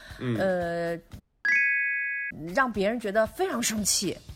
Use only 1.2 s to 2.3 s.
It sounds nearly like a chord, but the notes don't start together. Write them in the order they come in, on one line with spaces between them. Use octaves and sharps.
G#6 B6 C#7 D#7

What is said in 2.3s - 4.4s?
让别人觉得非常生气。